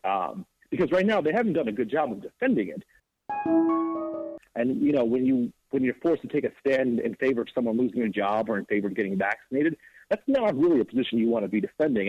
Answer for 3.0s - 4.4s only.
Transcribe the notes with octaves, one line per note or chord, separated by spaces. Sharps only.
G#5
E4
C#6
D#5
D5